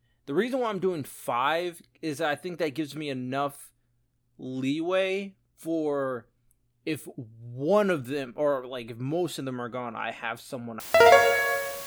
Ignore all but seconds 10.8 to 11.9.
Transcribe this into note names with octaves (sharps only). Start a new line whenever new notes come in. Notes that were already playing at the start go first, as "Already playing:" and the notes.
E5
A#4
F5
C#5